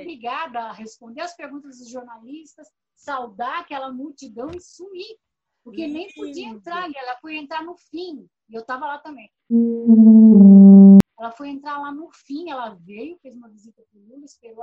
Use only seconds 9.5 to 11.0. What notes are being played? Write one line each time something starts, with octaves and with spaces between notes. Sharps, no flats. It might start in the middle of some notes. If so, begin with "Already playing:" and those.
Already playing: A#3
A3
G3